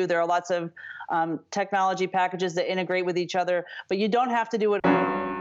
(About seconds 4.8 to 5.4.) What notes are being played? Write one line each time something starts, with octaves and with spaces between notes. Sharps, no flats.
G2 F#3 C#4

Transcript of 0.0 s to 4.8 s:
There are lots of um, technology packages that integrate with each other, but you don't have to do it